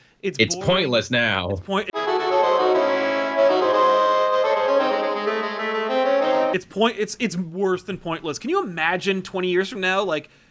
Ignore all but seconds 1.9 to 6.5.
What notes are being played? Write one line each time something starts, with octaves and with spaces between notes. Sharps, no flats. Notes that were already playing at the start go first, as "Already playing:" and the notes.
E4 G#4
F#4 A4
F#4 A4
A4 C#5
C5 D#5
D#4 F#4
C#4 E4
C#4 E4
D#4 F#4
G#4 C5
C5 D#5
C5 D#5
A4 C#5
G#4 C5
C#4
C4 D#4
G#3
G#3
G#3
A3
G#3
A3
A3
C4
C#4
C4 D#4